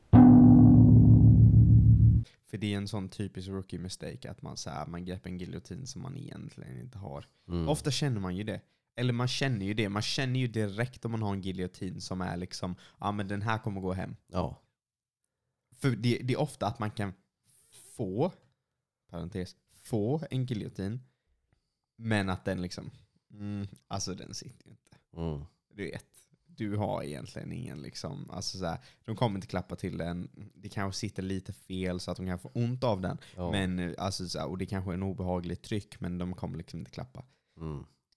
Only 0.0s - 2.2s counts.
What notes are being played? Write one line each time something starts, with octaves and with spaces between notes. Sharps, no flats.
D1 A#1 B3 D4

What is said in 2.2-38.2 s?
För det är en sån typisk rookie mistake att man, så här, man greppar en giljotin som man egentligen inte har. mm. Ofta känner man ju det. Eller man känner ju det. Man känner ju direkt om man har en giljotin som är liksom, ja men den här kommer gå hem. ja, För det, det är ofta att man kan få, parentes, få en giljotin. Men att den liksom, mm, alltså den sitter ju inte. mm. Du vet, du har egentligen ingen liksom, alltså så här, de kommer inte klappa till den. Det kanske sitter lite fel så att de kan få ont av den. ja. Men, eh, alltså, så här, och det kanske är en obehaglig tryck men de kommer liksom inte klappa. Mm.